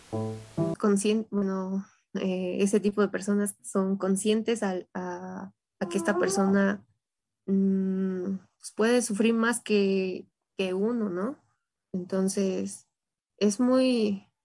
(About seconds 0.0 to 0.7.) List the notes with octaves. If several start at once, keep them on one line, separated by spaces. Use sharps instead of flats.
A2
E3 G3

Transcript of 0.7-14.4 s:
conscientes, bueno, eh, ese tipo de personas son conscientes al- a, a que esta persona mm, pues puede sufrir más que, que uno, ¿no? Entonces, es muy